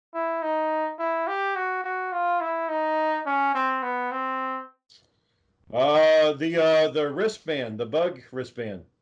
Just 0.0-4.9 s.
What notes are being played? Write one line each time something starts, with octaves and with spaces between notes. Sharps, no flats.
E4
D#4
E4
G4
F#4
F#4
F4
E4
D#4
C#4
C4
B3
C4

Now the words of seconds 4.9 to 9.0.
Uh, the uh, the wristband, the bug wristband.